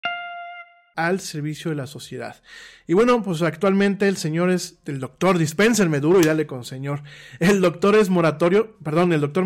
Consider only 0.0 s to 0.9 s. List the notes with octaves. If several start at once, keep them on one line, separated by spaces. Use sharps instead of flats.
F5